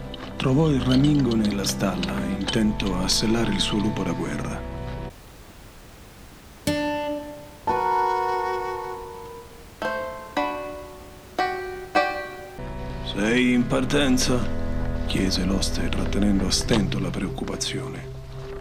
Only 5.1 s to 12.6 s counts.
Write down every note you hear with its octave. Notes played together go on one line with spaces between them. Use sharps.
D4
F#4 A#4 B4 A5 B5
A3 C5
D4 F#4 B5
F#4 G4
F#4 G4 D5